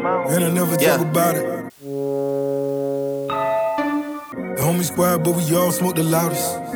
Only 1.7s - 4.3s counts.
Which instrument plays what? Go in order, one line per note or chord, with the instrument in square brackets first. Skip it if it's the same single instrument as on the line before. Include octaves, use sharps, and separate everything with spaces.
[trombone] C#3
[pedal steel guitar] E5 A5 D#6
[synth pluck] D4 [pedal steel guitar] D6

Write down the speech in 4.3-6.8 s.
The homie squad, but we all smoke the loudest.